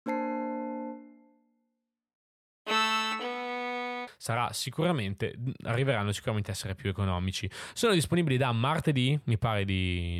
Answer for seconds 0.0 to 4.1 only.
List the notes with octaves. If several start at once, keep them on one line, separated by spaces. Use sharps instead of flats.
A#3 D4 C5 A5 C7
A3 E6
B3